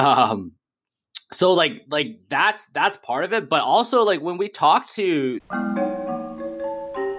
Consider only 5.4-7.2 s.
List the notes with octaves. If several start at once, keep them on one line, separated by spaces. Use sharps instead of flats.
F#3 G#3 B3 E4
F3 D#4 C#5 F#5 G5
F3 A#3 F#5 C#6
E4 C#5
C#5 A5
C#4 G4 G5 C6